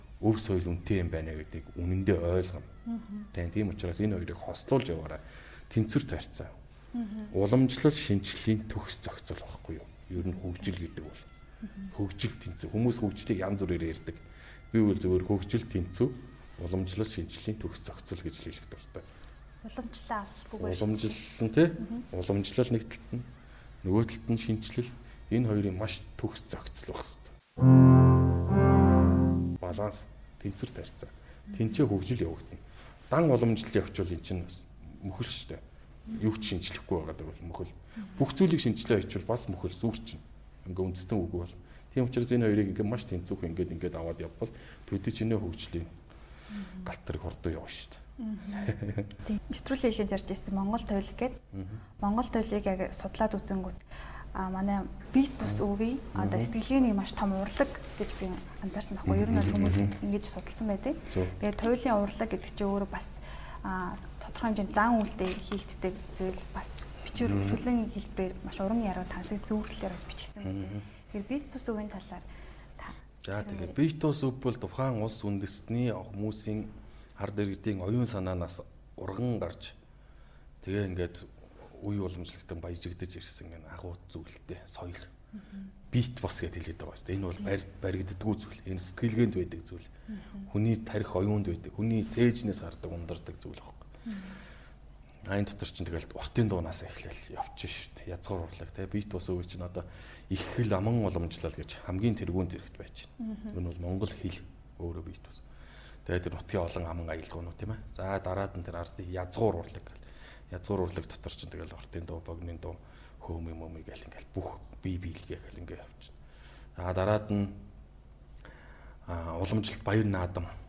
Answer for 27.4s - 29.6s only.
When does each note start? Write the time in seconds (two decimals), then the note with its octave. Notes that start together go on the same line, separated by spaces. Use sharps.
27.58 F2 C3
28.49 F2 C3 G3